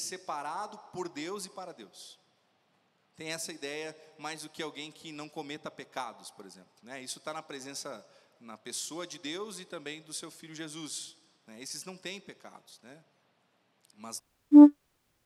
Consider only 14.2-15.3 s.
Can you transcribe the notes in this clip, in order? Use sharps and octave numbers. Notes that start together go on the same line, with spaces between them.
D4